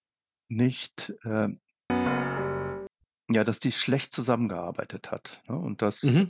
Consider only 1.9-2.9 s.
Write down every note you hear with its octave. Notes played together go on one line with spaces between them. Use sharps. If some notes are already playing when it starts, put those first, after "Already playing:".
Already playing: F#2 B3
F#1
G3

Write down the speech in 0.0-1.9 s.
nicht äh,